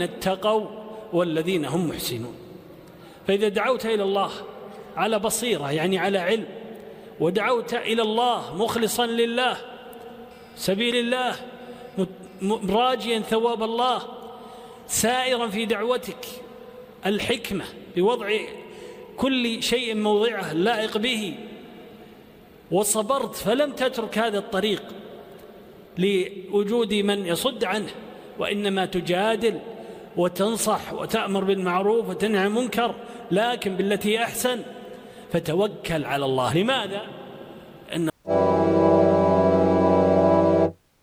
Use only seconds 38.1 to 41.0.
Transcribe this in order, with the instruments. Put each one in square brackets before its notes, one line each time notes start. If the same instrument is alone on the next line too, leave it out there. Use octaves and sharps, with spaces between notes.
[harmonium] F#2 E3 G3 E4